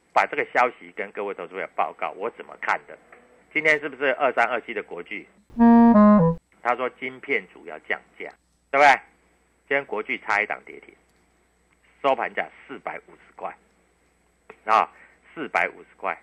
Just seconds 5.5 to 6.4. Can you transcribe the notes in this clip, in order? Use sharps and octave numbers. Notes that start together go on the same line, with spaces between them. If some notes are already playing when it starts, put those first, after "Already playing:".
A#3
G#3
E3